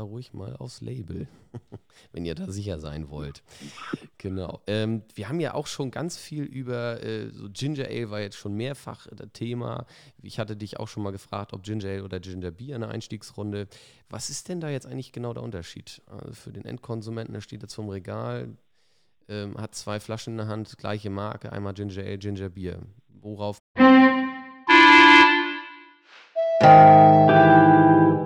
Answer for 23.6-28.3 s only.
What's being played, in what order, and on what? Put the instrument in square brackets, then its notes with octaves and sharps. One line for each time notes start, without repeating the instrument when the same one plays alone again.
[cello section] C4
[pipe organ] D4 E4 F4
[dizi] E5
[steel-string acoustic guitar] G#2 D#3
[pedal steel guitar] E3 G4